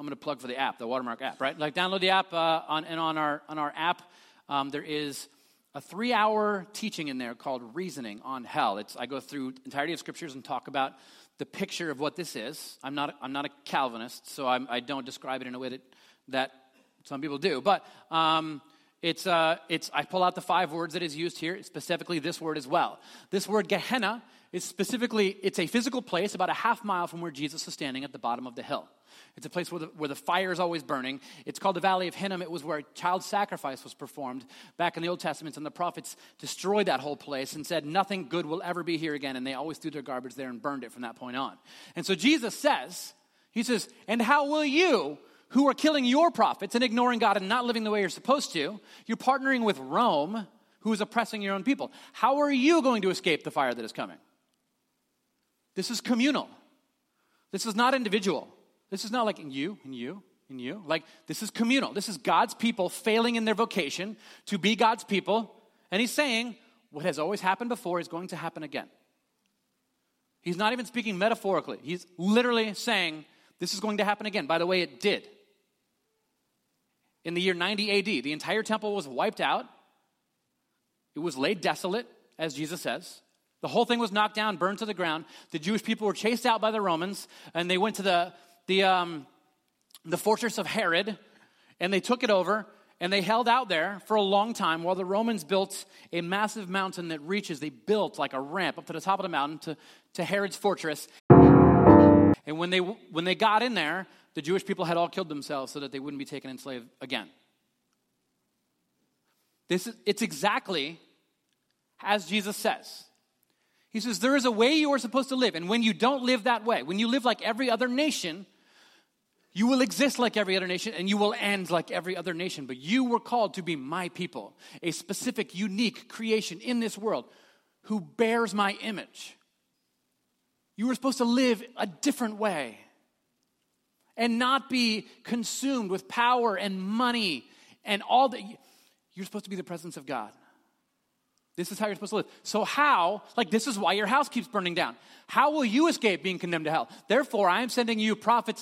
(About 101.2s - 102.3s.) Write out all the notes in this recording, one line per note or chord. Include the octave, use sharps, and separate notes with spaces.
E1 D#2 C#3 F#3
G2 E3 A3 D4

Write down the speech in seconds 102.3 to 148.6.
And when they, when they got in there, the Jewish people had all killed themselves so that they wouldn't be taken enslaved again. This is, it's exactly as Jesus says. He says, There is a way you are supposed to live. And when you don't live that way, when you live like every other nation, you will exist like every other nation and you will end like every other nation. But you were called to be my people, a specific, unique creation in this world who bears my image. You were supposed to live a different way and not be consumed with power and money and all that. You're supposed to be the presence of God. This is how you're supposed to live. So, how, like, this is why your house keeps burning down. How will you escape being condemned to hell? Therefore, I am sending you prophets